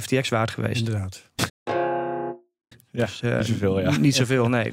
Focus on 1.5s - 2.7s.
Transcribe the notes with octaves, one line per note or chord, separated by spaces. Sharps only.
E2 C#3 F3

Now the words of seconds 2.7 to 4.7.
Ja, dus, uh, niet zoveel, ja. Niet zoveel, nee.